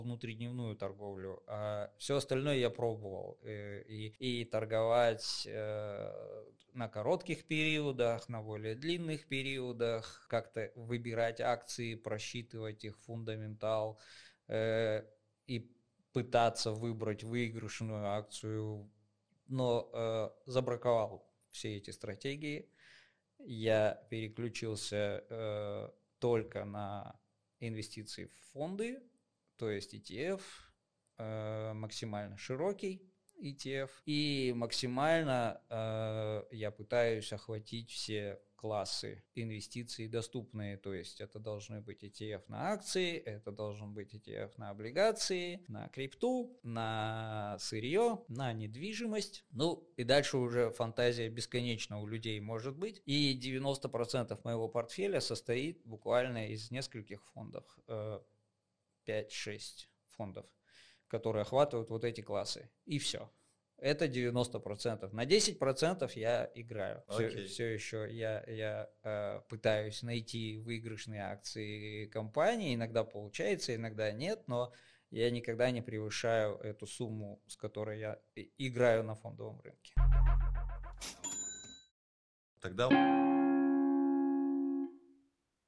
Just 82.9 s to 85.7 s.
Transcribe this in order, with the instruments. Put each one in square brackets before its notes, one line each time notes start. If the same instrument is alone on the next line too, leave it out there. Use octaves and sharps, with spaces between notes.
[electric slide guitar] C#4 F4 G5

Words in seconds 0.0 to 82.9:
внутридневную торговлю, а все остальное я пробовал. Э, и, и торговать э, на коротких периодах, на более длинных периодах, как-то выбирать акции, просчитывать их фундаментал и пытаться выбрать выигрышную акцию, но забраковал все эти стратегии я переключился э, только на инвестиции в фонды, то есть ETF, э, максимально широкий ETF, и максимально э, я пытаюсь охватить все классы инвестиций доступные, то есть это должны быть ETF на акции, это должен быть ETF на облигации, на крипту, на сырье, на недвижимость. Ну и дальше уже фантазия бесконечна у людей может быть. И 90% моего портфеля состоит буквально из нескольких фондов, 5-6 э, фондов, которые охватывают вот эти классы. И все это 90%. На 10% я играю. Okay. Все, все еще я, я э, пытаюсь найти выигрышные акции компании. Иногда получается, иногда нет, но я никогда не превышаю эту сумму, с которой я играю на фондовом рынке. Тогда